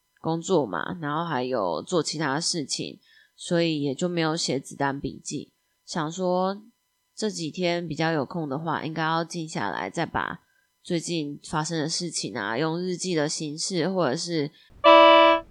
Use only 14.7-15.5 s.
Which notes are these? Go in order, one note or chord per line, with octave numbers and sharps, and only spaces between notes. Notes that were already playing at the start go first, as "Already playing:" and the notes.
E4 D5